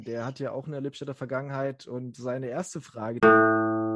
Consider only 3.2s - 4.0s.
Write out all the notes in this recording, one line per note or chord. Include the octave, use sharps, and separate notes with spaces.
A2